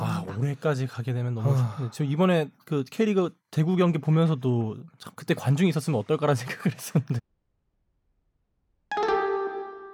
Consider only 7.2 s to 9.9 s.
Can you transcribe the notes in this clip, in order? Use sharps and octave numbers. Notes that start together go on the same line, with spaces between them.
G#5
G#4
A4
G4